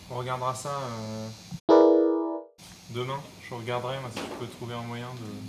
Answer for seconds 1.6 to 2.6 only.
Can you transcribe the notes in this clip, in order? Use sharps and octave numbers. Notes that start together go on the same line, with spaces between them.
E4 G#4 A#4 B4 D5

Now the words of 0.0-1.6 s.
On regardera ça euh,